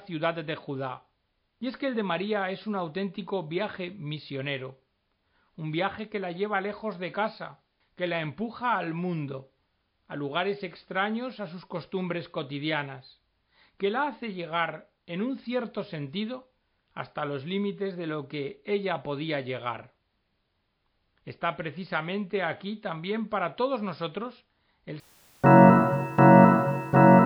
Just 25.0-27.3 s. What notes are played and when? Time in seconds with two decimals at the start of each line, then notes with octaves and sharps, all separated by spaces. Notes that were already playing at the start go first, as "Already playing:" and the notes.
25.44 C#3 F#3 A#3 E4
26.18 C#3 F#3 A#3 E4
26.93 C#3 F#3 A#3 E4